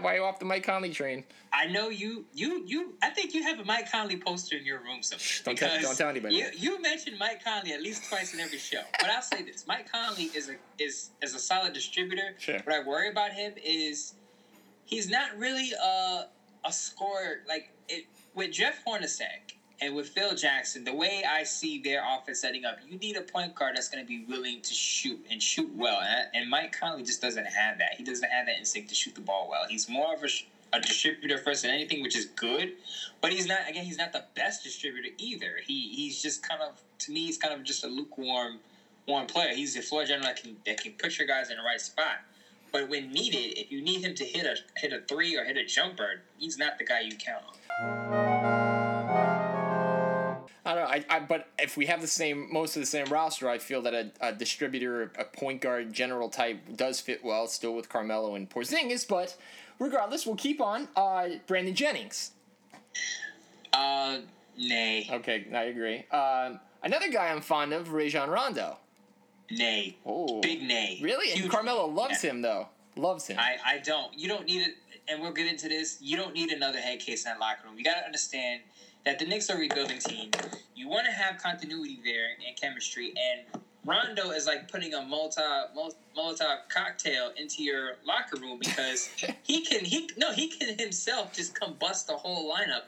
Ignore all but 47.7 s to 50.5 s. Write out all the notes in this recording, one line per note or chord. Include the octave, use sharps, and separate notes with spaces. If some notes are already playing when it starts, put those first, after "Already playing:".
Already playing: F5
A#2 G#3
D#5
F#5
F5
C3 F3 G#3 F#5
D#5
F5
D#5
C#5
C5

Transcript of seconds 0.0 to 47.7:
Why are you off the Mike Conley train? I know you. You. You. I think you have a Mike Conley poster in your room somewhere. Don't, tell, don't tell anybody. You, you mentioned Mike Conley at least twice in every show. But I'll say this: Mike Conley is a is is a solid distributor. Sure. What I worry about him is he's not really a a scorer. Like it with Jeff Hornacek and with Phil Jackson, the way I see their offense setting up, you need a point guard that's going to be willing to shoot and shoot well. And, and Mike Conley just doesn't have that. He doesn't have that instinct to shoot the ball well. He's more of a, a distributor first than anything, which is good. But he's not. Again, he's not the best distributor either. He he's just kind of to me, he's kind of just a lukewarm one player. He's a floor general that can that can put your guys in the right spot. But when needed, if you need him to hit a hit a three or hit a jumper, he's not the guy you count on.